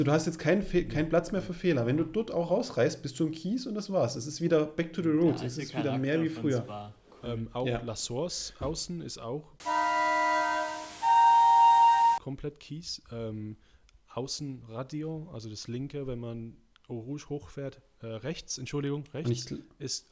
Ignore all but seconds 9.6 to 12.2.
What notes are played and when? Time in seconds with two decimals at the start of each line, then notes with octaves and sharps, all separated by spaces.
9.67 D#4 F5 B5
11.03 G5 A#5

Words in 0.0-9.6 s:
du hast jetzt keinen kein Platz mehr für Fehler. Wenn du dort auch rausreißt, bist du im Kies und das war's. Es ist wieder back to the roots. Es ist wieder mehr wie früher. Cool. Ähm, auch ja. Lassos außen ist auch